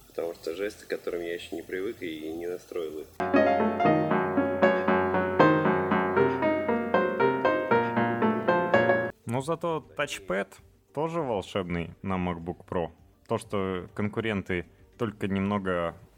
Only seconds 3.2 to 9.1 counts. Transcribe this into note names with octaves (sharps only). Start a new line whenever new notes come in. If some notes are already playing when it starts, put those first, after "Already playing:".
Already playing: F#2 F5
C#4 D#5
F5
A3
F5
D#3 D#5
F#2
C#4
F#2 C#5
F#2
F#3
D#3 C5
F#2
F#2
C3 A#4
D#4
A#3
F#3 C5
C3 A#4
D#4 C5
A#2 A#4
A#2
A3
F3 C5
A#2 C#5
C#5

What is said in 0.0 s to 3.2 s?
Потому что жесты, к которым я еще не привык и не настроил их.